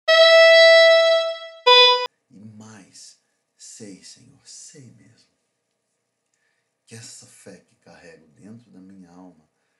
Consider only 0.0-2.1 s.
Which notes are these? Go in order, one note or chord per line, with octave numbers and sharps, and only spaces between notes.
E5
B4